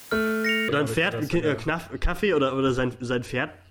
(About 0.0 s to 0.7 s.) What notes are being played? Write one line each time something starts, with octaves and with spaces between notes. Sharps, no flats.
A3 F6
A#6 C#7 F7